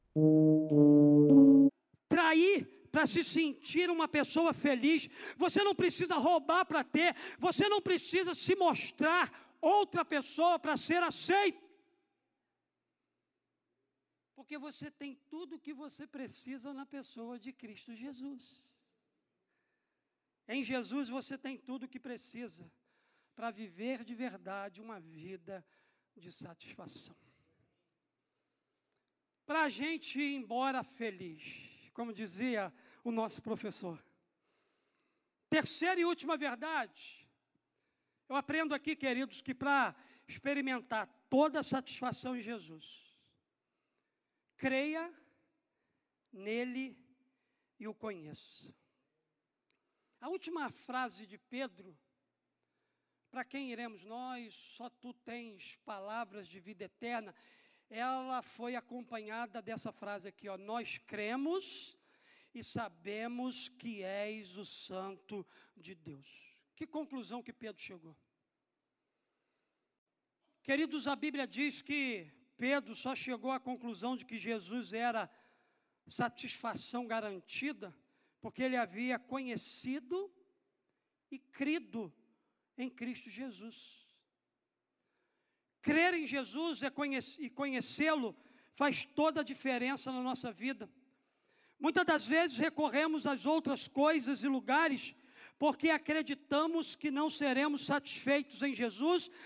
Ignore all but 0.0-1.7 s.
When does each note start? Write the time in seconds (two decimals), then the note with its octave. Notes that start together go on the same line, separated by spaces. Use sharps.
0.16 D#3
0.71 D3
1.29 C#4